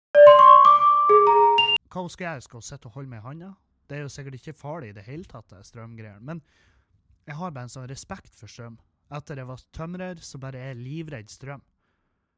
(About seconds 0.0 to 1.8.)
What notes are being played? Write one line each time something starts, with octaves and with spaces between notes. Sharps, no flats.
D5
C6
C#6
D6
G#4
A#5
F7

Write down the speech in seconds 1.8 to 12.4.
Hva hun skal gjøre? Skal hun sitte og holde meg i handa? Det er jo sikkert ikke farlig i det hele tatt, det strømgreiene. Men jeg har bare en sånn respekt for strøm. Etter jeg var tømrer, så bare er jeg livredd strøm.